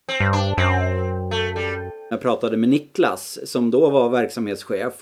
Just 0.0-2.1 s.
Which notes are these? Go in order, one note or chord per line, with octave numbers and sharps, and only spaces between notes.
C4
G2
D4
F#2 C4
A3
G3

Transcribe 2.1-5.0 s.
jag pratade med Niklas. Som då var verksamhetschef.